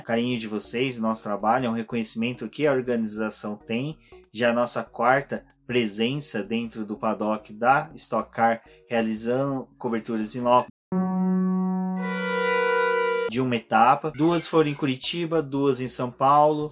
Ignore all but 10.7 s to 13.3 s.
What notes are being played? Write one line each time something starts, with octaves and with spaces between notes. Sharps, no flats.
F#3
A#4 B4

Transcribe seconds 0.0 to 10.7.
Carinho de vocês, nosso trabalho, é um reconhecimento que a organização tem. Já a nossa quarta presença dentro do paddock da Stock Car, realizando coberturas em loco